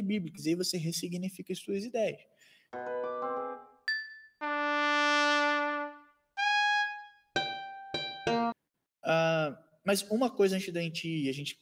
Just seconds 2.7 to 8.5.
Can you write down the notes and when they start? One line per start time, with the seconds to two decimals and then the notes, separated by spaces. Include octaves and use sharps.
2.73 B2
2.86 B4
3.04 D6
3.22 C4
3.36 G#4
3.88 A6
4.43 D4
6.38 G#5
7.36 G5
7.94 G5
8.27 A#3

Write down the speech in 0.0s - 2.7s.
bíblicas, e aí você ressignifica as suas ideias.